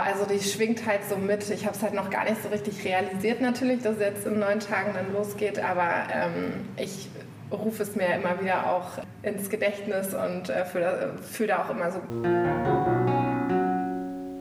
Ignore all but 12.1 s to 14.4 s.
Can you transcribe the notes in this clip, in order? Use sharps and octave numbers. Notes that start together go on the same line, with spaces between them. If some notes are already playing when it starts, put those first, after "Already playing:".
Already playing: A#2
F3
D#2 D#3
C#2 C#3 F#4
B1 B2
C#4
F#3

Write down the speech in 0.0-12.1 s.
Also die schwingt halt so mit. Ich habe es halt noch gar nicht so richtig realisiert natürlich, dass es jetzt in neun Tagen dann losgeht. Aber ähm, ich rufe es mir immer wieder auch ins Gedächtnis und äh, fühle da auch immer so